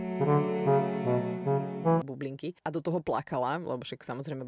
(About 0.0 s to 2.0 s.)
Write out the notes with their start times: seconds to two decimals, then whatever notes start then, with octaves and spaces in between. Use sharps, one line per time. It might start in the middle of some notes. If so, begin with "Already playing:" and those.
Already playing: F#3 A3
0.20 C#3
0.25 D3
0.66 C#3
1.05 B2
1.45 C#3 F#3 A3
1.85 E3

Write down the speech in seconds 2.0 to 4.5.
bublinky a do toho plakala, lebo však samozrejme